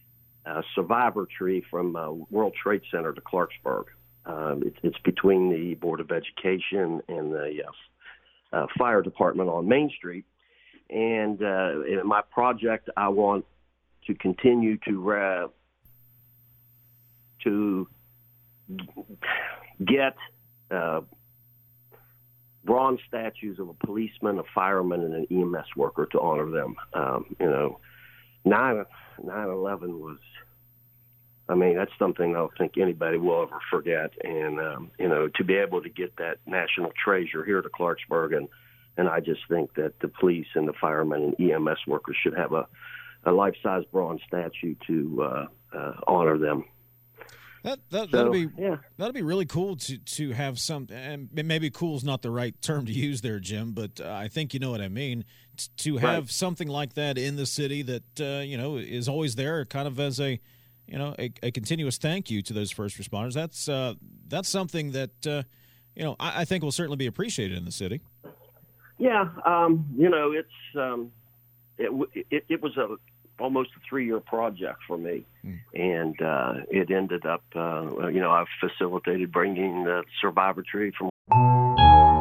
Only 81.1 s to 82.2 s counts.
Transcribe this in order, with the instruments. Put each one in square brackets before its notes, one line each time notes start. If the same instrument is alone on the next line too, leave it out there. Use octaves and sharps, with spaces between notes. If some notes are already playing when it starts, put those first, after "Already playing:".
[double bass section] B2 [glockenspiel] A5
[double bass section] D#2 [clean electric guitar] G#5